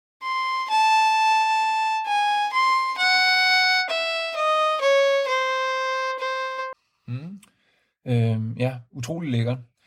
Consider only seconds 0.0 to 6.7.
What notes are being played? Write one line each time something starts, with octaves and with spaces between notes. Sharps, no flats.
C6
A5
G#5
C6
F#5
E5
D#5
C#5
C5
C5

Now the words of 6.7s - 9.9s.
Mm. Øh, ja, utrolig lækker.